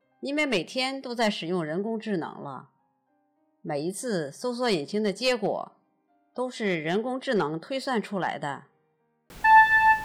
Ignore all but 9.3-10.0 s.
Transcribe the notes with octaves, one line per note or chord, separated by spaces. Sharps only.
A5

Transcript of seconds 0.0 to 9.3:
因为每天都在使用人工智能了，每一次搜索引擎的结果都是人工智能推算出来的。